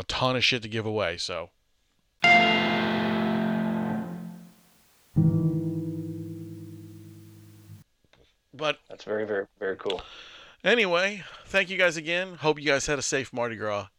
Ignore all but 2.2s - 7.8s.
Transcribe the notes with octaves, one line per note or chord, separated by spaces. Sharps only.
F3 A3 B3 F5
G#2 D#3 E3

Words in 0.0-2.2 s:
ton of shit to give away. So,